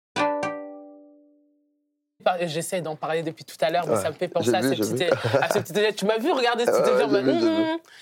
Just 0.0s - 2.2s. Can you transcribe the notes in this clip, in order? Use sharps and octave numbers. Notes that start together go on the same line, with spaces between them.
D4 G4 B4
G4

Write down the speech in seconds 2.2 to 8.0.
par- J'essaie d'en parler depuis tout à l'heure, mais Ouais. ça me fait penser à, vu, ce petit, vu. à ce petit. Tu m'as vu regarder ce petit ouais, vu. hum, hum.